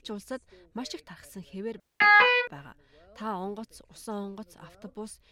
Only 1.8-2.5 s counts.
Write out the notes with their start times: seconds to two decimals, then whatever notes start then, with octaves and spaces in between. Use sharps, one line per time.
2.02 G#4
2.20 B4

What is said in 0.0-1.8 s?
ч улсад маш их тархсан хэвээр